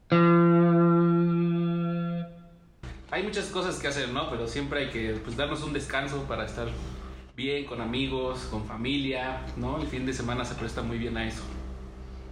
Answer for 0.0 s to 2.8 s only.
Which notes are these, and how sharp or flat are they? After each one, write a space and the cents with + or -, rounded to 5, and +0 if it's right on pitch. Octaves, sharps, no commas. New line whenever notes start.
F3 -40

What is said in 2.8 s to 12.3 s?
hay muchas cosas que hacer, ¿no? Pero siempre hay que pues, darnos un descanso para estar bien con amigos, con familia, ¿no? El fin de semana se presta muy bien a eso.